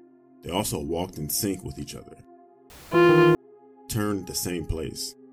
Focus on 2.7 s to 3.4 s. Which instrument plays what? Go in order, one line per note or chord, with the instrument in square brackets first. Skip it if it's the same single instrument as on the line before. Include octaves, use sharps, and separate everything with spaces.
[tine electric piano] E3 [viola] F4
[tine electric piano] D#3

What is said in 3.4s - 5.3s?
turned the same place,